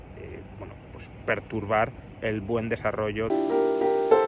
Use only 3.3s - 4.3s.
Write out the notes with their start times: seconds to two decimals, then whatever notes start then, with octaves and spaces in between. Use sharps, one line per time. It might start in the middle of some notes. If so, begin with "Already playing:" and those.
Already playing: D4 E4 F4 G4
3.50 G4 A#4
3.81 G4 A#4
4.11 A4 C5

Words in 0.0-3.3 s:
eh, bueno, pues perturbar el buen desarrollo